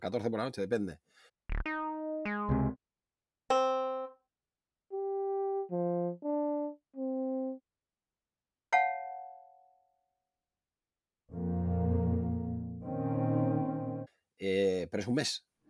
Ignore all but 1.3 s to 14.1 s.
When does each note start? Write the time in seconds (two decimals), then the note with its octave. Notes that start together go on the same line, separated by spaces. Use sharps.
1.49 D1
1.66 D#4
2.25 G#3
2.49 C#2 C3
3.50 C4
4.92 G4
5.71 F3
6.23 D4
6.96 C4
8.72 C#5 F5 F#5 A5
11.33 F2 A#2 A#3
12.83 A#2 D#3 C4 C#4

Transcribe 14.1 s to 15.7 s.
Eh, pero es un mes.